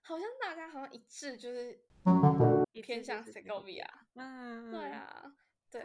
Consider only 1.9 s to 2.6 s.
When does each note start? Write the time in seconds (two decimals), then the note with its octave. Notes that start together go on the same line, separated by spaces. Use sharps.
2.06 F#2 F#3
2.23 D3
2.40 B2 D3 A3 D4 F#4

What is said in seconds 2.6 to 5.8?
偏向 Segovia，嗯，对啊，对。